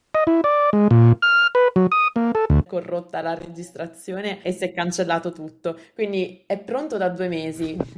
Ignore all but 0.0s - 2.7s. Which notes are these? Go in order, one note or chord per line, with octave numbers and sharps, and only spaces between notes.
D#5
E4
D5
G#3
A#2
F6
B4
F#3
D#6
A#3
A4
D2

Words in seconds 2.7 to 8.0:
corrotta la registrazione e si è cancellato tutto. Quindi è pronto da due mesi.